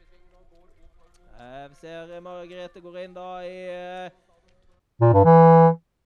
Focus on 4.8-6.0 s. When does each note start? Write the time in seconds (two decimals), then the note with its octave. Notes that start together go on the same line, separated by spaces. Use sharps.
5.01 A#2
5.13 G2
5.25 E3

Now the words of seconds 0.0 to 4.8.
Eh, vi ser Margrethe går inn da i eh,